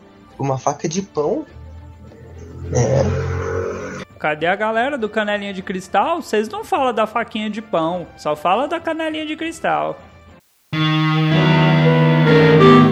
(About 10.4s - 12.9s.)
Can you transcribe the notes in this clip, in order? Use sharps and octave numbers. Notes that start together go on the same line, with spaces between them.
D#3
F#3 B3 E4
B4
E3 A3 C#4 D4 A#4
A3 B3 E4 G4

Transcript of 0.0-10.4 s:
uma faca de pão. É, Cadê a galera do canelinha de cristal? Vocês não falam da faquinha de pão, só fala da canelinha de cristal.